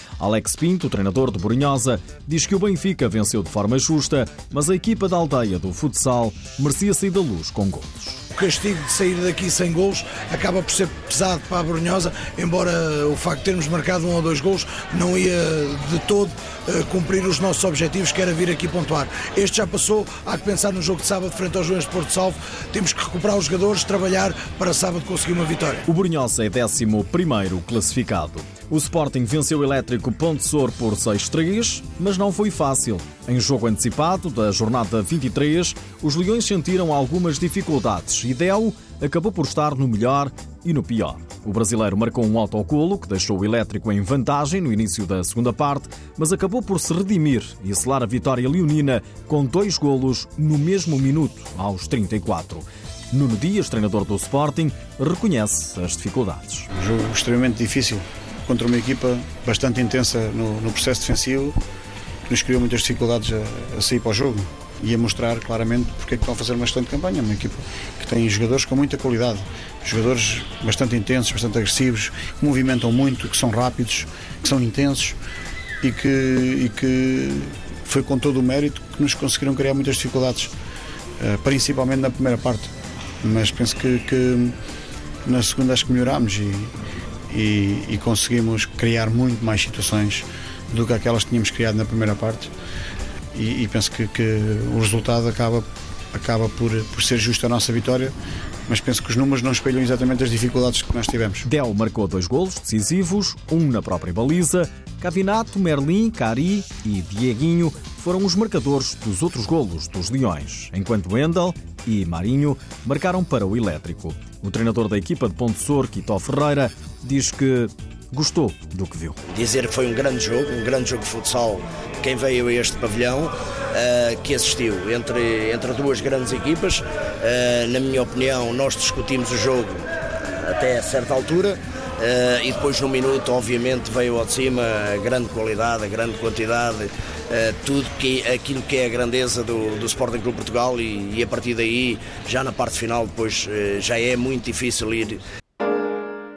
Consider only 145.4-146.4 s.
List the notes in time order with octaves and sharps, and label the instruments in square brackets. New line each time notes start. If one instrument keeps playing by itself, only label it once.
[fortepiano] G#3 D4 A#4 F5